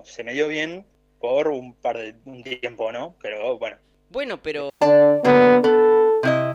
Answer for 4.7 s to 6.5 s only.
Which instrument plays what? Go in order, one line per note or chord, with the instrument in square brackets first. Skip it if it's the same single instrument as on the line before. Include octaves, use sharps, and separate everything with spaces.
[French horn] D3 [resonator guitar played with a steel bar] D5 A5
[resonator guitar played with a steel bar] D3 F#3 A#3 [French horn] B3
[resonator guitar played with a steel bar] B3 [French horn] A4
[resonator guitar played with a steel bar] C3 E4 D#5